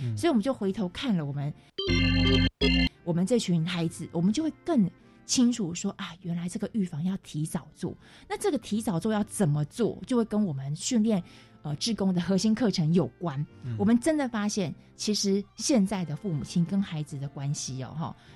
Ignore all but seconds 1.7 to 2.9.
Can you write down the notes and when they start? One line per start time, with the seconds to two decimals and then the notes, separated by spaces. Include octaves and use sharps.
1.78 G4
1.87 G#1 G2 F3 C4 F4
2.25 G4
2.61 A#1 F3 C4 G#4